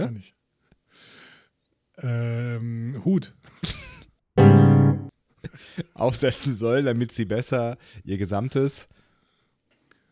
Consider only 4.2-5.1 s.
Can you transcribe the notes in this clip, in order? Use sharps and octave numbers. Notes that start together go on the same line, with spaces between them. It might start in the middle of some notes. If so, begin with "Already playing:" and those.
G#2 C#3 G3 B3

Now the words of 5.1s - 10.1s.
aufsetzen soll, damit sie besser ihr gesamtes